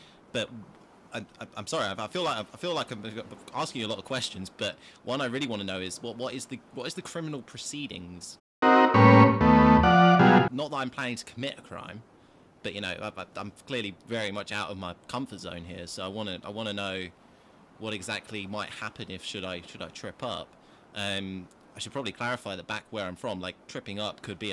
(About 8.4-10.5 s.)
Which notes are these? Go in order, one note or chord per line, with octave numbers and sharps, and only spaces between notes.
C4 D#4 F#4 A#4
A2 G3 A#3 C#4 B4 C#5
D#2 A3 B3
F3 D5 F#5
B2 F#3 G3 F4 G#4